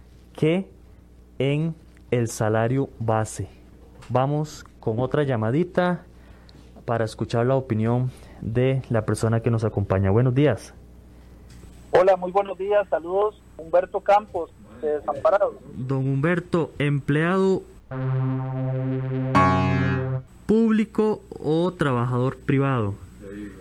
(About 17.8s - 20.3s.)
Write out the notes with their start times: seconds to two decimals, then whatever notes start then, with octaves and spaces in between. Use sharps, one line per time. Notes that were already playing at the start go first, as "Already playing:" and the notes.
17.91 C3
19.35 F#2 C#6